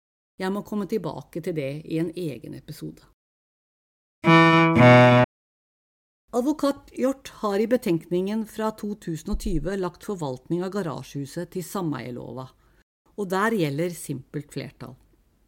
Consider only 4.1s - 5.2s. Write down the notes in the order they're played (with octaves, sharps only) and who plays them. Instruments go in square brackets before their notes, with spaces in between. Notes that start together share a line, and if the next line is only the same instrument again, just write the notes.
[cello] E3
B2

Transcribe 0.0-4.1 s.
Jeg må komme tilbake til det i en egen episode.